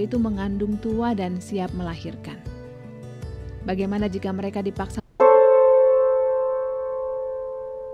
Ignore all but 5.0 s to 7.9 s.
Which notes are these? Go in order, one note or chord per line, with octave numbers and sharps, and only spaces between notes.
A4 C5 C#5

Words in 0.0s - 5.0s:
itu mengandung tua dan siap melahirkan. Bagaimana jika mereka dipaksa